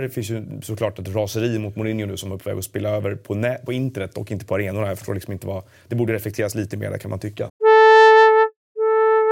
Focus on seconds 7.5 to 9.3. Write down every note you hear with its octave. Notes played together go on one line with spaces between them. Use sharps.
A4
A4